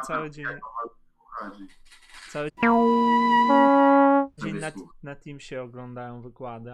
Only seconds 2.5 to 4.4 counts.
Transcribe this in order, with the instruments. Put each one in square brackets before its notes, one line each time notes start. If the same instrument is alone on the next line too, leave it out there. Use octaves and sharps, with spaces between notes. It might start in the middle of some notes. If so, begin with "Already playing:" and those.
[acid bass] A#3 [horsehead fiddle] B5
[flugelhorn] C#4